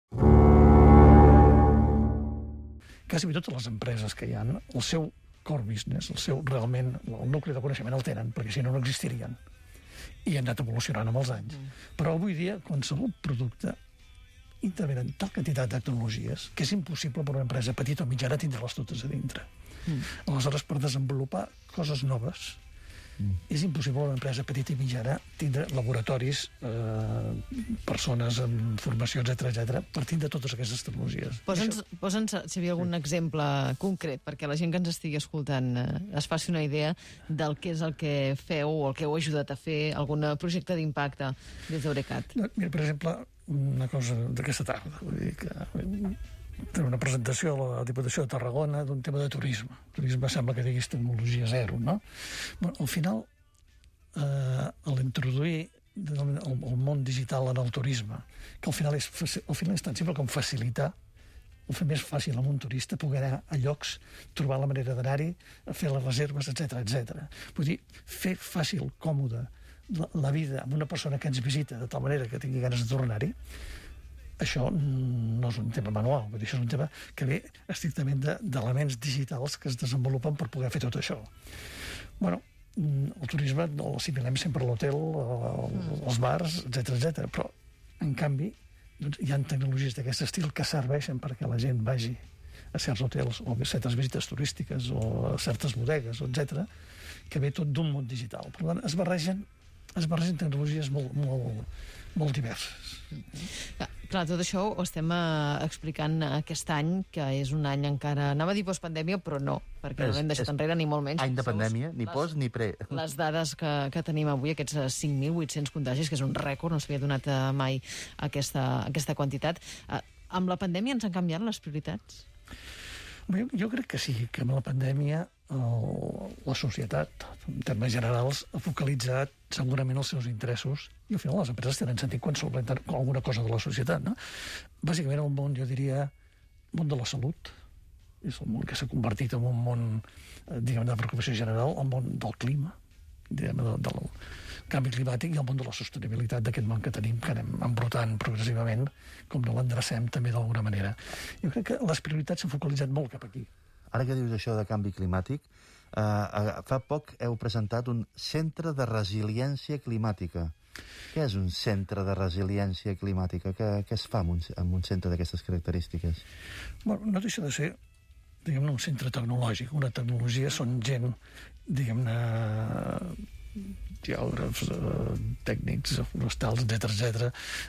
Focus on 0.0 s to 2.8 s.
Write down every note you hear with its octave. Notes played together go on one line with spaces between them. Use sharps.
A1 D2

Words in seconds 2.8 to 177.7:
quasi totes les empreses que hi han, el seu core business, el seu realment, el nucli de coneixement el tenen, perquè si no, no existirien. I han anat evolucionant amb els anys. Mm. Però avui dia, qualsevol producte intervenen tal quantitat de tecnologies que és impossible per una empresa petita o mitjana tindre-les totes a dintre. Mm. Aleshores, per desenvolupar coses noves, Mm. És impossible una empresa petita i mitjana tindre laboratoris, eh, persones amb formació, etc etc per tindre totes aquestes tecnologies. Posa'ns, posa'ns si hi havia algun sí. exemple concret, perquè la gent que ens estigui escoltant eh, es faci una idea del que és el que feu o el que heu ajudat a fer, algun projecte d'impacte des d'Eurecat. Mira, per exemple, una cosa d'aquesta tarda, vull dir que una presentació a la Diputació de Tarragona d'un tema de turisme. Turisme sembla que diguis tecnologia zero, no? Bueno, al final, eh, l'introduir el, el món digital en el turisme, que al final és, al final és tan simple com facilitar o fer més fàcil a un turista poder anar a llocs, trobar la manera d'anar-hi, fer les reserves, etc etc. Vull dir, fer fàcil, còmode, la, la vida amb una persona que ens visita de tal manera que tingui ganes de tornar-hi, això no és un tema manual, vull dir, això és un tema que ve estrictament d'elements de, digitals que es desenvolupen per poder fer tot això. bueno, el turisme no l'assimilem sempre a l'hotel, als bars, etc etc. però, en canvi, doncs, hi ha tecnologies d'aquest estil que serveixen perquè la gent vagi a certs hotels o a certes visites turístiques o a certes bodegues, etc que ve tot d'un món digital. Per tant, es barregen es barregen tecnologies molt, molt, molt diverses. Ah, clar, tot això ho estem uh, explicant aquest any, que és un any encara... Anava a dir postpandèmia, però no, perquè és, no l'hem deixat enrere, ni molt menys. Any de pandèmia, ni les, post ni pre. Les dades que, que tenim avui, aquests 5.800 contagis, que és un rècord, no s'havia donat uh, mai aquesta, aquesta quantitat. Uh, amb la pandèmia ens han canviat les prioritats? Jo, jo crec que sí, que amb la pandèmia el, la societat, en termes generals, ha focalitzat segurament els seus interessos i al final les empreses tenen sentit quan solventen alguna cosa de la societat. No? Bàsicament el món, jo diria, món de la salut, és el món que s'ha convertit en un món, eh, diguem de preocupació general, el món del clima, diguem del, del canvi climàtic i el món de la sostenibilitat d'aquest món que tenim, que anem embrutant progressivament, com no l'endrecem també d'alguna manera. Jo crec que les prioritats s'han focalitzat molt cap aquí. Ara que dius això de canvi climàtic, eh, fa poc heu presentat un centre de resiliència climàtica. Què és un centre de resiliència climàtica? Què, què es fa en un, en un centre d'aquestes característiques? Bueno, no deixa de ser diguem un centre tecnològic. Una tecnologia són gent, diguem-ne, geògrafs, eh, tècnics, forestals, etc etc.